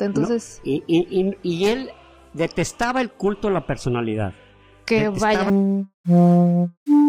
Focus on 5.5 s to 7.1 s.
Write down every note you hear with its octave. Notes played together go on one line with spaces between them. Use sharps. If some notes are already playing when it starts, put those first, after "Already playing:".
Already playing: G3
F3
D4